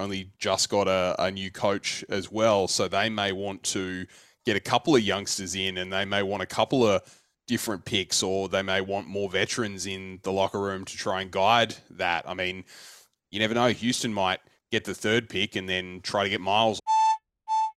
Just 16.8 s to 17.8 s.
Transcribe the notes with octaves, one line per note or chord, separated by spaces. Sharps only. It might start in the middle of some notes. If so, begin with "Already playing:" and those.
A5
A5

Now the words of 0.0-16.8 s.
only just got a, a new coach as well, so they may want to get a couple of youngsters in, and they may want a couple of different picks, or they may want more veterans in the locker room to try and guide that. I mean, you never know. Houston might get the third pick and then try to get Miles